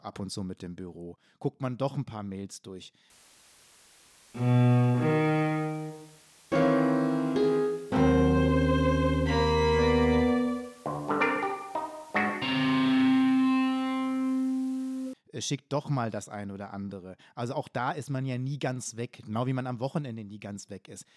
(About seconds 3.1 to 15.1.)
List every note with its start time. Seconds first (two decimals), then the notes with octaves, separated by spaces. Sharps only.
4.36 B2
4.98 D#3
6.52 D#3 E3 C4 C#5 F5
7.36 G#4
7.92 D#2 F#3 C4 C5
8.48 C#4
9.26 A#3 B5
9.75 B3 D5
10.86 D2
11.08 G2 D3
11.20 C4 D4 A#4 D5
11.43 G4
11.75 D#4
12.14 G#2 G#3 D4 F#4
12.42 C4 A#5